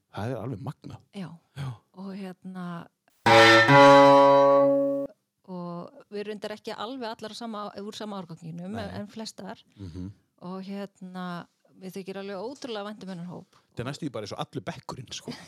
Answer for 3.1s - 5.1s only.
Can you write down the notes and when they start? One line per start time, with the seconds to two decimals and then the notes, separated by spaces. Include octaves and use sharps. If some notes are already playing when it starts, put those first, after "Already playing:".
3.26 A2
3.68 C#3